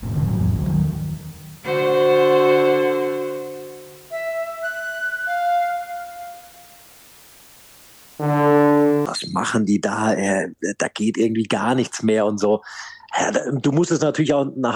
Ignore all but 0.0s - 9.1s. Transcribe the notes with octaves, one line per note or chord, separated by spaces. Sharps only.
F1 A2 C3
D3 E3 G3 A3
G#2 F#3
E2 G#2
D2 F#3
D#3
D3 F#4 C5
E5
F#6
F5
D3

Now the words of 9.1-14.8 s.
Was machen die da? Äh, da geht irgendwie gar nichts mehr und so. Ja, du musst es natürlich auch nach